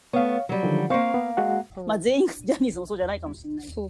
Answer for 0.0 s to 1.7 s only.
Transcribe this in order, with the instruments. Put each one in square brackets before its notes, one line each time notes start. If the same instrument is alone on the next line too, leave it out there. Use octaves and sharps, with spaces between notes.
[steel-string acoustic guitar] A3 B3 [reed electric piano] C#5 F5
[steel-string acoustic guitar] F#3 G3
[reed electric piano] D3 D#3 F3
[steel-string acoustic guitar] A#3 F5 [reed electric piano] C4 C5 C#6
[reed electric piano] B3
G#3 F#4 F#5